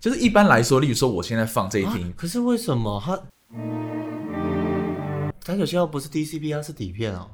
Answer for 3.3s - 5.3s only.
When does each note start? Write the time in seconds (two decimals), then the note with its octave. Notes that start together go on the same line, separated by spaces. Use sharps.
3.54 A#2 A3 D#4
4.27 F2 D3 A3 D#4 G4
5.00 G2 D3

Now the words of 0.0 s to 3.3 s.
就是一般来说，例如说我现在放这一厅，可是为什么它